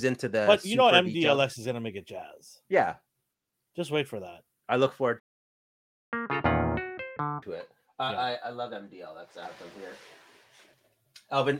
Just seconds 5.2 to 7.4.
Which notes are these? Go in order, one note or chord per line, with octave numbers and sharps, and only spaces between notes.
A#3
C#3 F4 A4 A#5
E2 A#2 D#3 C#4 F4 F#5
F#4
C5
D3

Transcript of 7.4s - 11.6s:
to it. I Yeah. I, I love MDLX. I have them here. Elvin